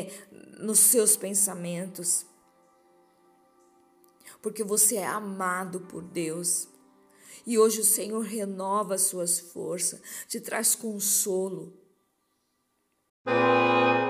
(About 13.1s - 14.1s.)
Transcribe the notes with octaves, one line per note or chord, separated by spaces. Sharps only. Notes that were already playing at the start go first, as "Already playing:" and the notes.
A#2 C4 G#4 B4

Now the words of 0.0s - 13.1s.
é, nos seus pensamentos. Porque você é amado por Deus. E hoje o Senhor renova as suas forças, te traz consolo.